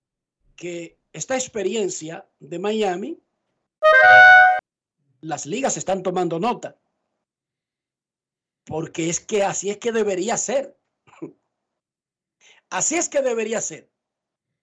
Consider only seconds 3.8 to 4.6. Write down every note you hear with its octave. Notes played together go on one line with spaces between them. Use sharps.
D#5
C5
F#5